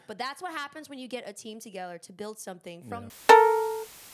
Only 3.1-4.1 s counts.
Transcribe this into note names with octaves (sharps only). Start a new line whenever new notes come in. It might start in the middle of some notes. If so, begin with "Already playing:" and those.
A4 A#4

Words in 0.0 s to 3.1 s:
But that's what happens when you get a team together to build something from Yeah.